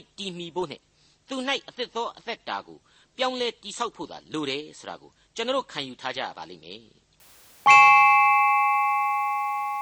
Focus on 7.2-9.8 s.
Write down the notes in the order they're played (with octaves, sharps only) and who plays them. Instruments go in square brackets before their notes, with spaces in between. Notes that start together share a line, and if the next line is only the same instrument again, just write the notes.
[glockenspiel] G#5 C#6 C7 D7 E7